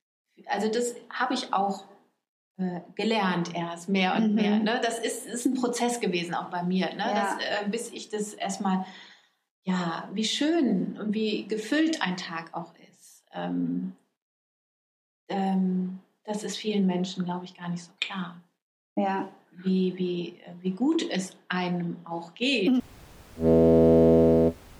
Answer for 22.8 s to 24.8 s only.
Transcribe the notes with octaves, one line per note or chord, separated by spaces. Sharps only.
E2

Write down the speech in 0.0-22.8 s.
Also das habe ich auch äh, gelernt erst mehr und mhm. mehr. Ne? Das ist, ist ein Prozess gewesen auch bei mir, ne? Ja. Das, äh, bis ich das erstmal, ja, wie schön und wie gefüllt ein Tag auch ist. Ähm, ähm, das ist vielen Menschen, glaube ich, gar nicht so klar. Ja. Wie, wie, wie gut es einem auch geht mhm.